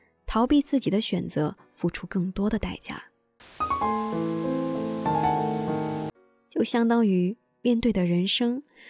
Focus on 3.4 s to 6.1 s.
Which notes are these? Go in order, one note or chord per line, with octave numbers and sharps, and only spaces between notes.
D#6
C#6
A3 G#5 C6
E3
C4
A3
D#3 A5
G#5
F#5 A5
A3
D#3